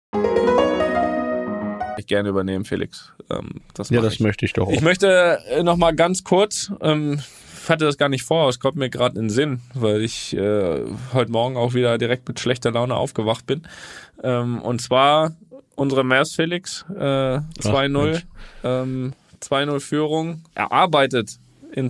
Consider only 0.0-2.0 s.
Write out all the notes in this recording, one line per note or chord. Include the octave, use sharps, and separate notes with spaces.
G#2 G#4
A#4
F#3
A#4
B3 B4
D#4 C#5
F#3
D#5
B3
F5
D#4 D#5
B3
F#3
G#2
G#2
F#5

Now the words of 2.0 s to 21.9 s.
ich gerne übernehmen, Felix. Ähm, das Ja, das ich. möchte ich doch auch. Ich möchte äh, noch mal ganz kurz, ähm, hatte das gar nicht vor, es kommt mir gerade in den Sinn, weil ich äh, heute Morgen auch wieder direkt mit schlechter Laune aufgewacht bin. Ähm, und zwar unsere Mavs Felix, äh, 2-0, Mensch. ähm, 2-0 Führung, erarbeitet in